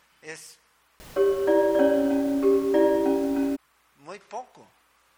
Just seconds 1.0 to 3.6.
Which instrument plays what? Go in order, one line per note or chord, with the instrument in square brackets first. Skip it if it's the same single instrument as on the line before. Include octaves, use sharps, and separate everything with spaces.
[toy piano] G4 C#5
E4 D5
D5
C#4 C#5
C#4
G4
E4 D5
C#4
C#4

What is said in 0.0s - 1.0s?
es